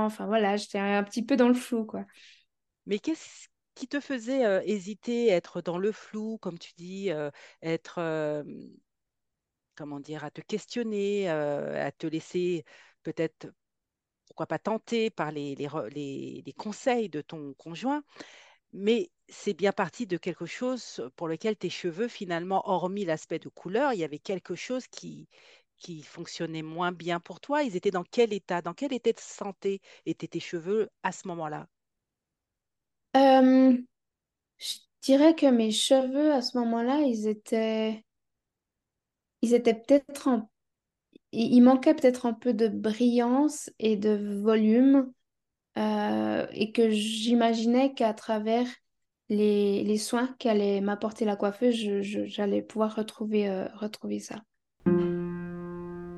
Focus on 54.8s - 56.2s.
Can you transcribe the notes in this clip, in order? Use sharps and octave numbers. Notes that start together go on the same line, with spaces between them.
F3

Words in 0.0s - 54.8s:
Enfin voilà, j'étais un petit peu dans le flou, quoi. Mais qu'est-ce qui te faisait hésiter, être dans le flou, comme tu dis, être, comment dire, à te questionner, à te laisser peut-être, pourquoi pas tenter par les, conseils de ton conjoint, mais c'est bien parti de quelque chose pour lequel tes cheveux, finalement, hormis l'aspect de couleur, il y avait quelque chose qui, qui fonctionnait moins bien pour toi. Ils étaient dans quel état, dans quel état de santé étaient tes cheveux à ce moment-là? Euh, je dirais que mes cheveux à ce moment-là, ils étaient, ils étaient peut-être un- il il manquait peut-être un peu de brillance et de volume. euh, et que j'imaginais qu'à travers les, les soins qu'allait m'apporter la coiffeuse, je- je- j'allais pouvoir retrouver, euh, retrouver ça.